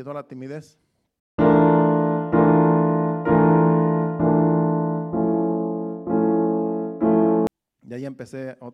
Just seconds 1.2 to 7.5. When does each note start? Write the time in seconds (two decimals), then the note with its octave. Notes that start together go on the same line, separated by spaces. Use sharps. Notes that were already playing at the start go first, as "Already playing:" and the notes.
1.38 E3 A3 D4 F4 A#4
2.32 E3 A3 D4 F4 A#4
3.25 E3 A3 D4 F4 A#4
4.19 E3 A3 D4 F4 A#4
5.13 F3 A3 C#4 E4
6.07 F3 A3 C#4 E4
7.01 F3 A3 C#4 E4